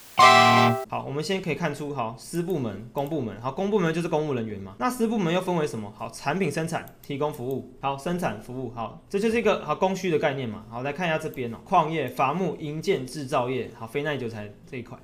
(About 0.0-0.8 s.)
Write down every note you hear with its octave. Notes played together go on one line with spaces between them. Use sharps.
A#2 G4 E5 F#5 C6 D6